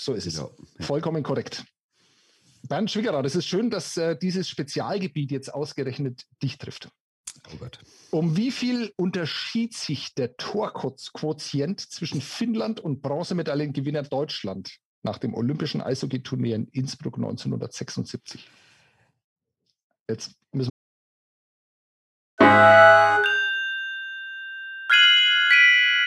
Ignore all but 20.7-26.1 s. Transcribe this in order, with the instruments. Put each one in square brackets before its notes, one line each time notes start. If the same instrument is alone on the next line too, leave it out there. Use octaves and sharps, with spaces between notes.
[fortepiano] G#2 [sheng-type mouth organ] G#4 [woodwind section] E5 [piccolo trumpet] F#6
[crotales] G6 F7
F6 F#6 G#6 C7 D#7 F#7
B6 D7 D#7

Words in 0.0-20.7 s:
So ist es. Genau. Vollkommen korrekt. Bernd Schwiggerer, es ist schön, dass äh, dieses Spezialgebiet jetzt ausgerechnet dich trifft. Oh Gott. Um wie viel unterschied sich der Torquotient zwischen Finnland und Bronzemedaillengewinner Deutschland nach dem Olympischen Eishockey-Turnier in Innsbruck 1976? Jetzt müssen